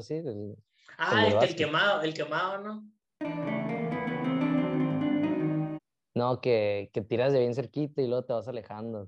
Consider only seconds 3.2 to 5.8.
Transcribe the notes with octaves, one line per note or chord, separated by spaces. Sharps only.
D#4
E3 D4
C#3 A3
E2
A#3
E2
E3 B3
C#3 B3
E2 C4
E2 D4
F#3 C4
D#3
C4
G#2
D4
G#2
F#3 D#4
D#3